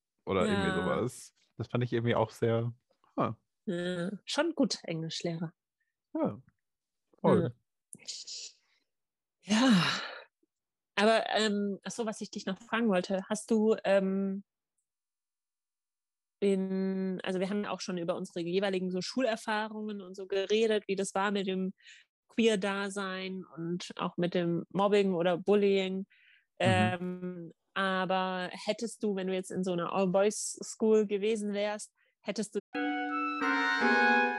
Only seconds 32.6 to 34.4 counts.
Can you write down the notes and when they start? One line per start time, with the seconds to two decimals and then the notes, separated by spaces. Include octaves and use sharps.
32.75 D4 B4 F#5
33.11 E6
33.41 C#4 A4 A#4 C5 F#5 C6 C7
33.81 A#3 B3 G4 G#4 G#5